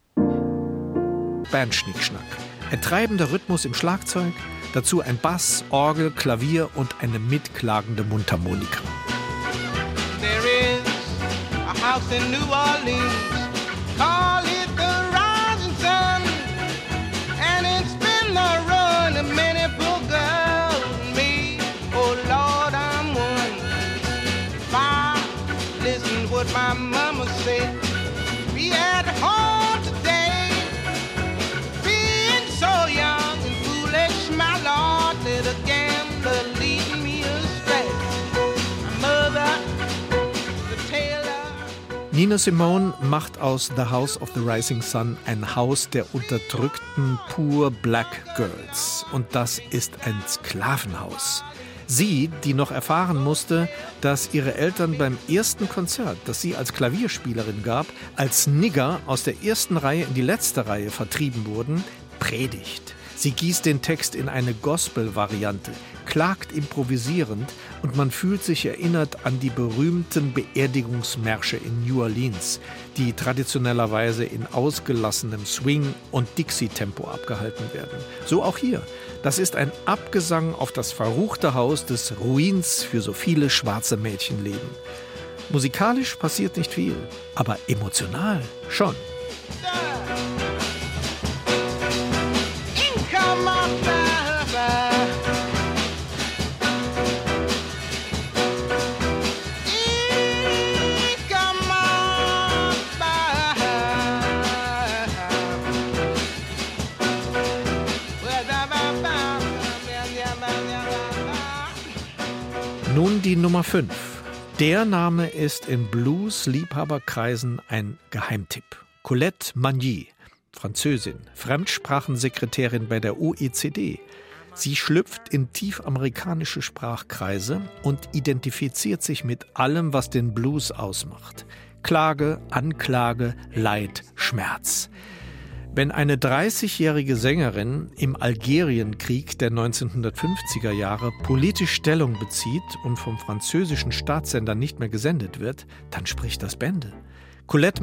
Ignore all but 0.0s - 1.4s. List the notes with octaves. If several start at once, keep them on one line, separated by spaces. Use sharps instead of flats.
F2 D3 F3 A#3 F4
F4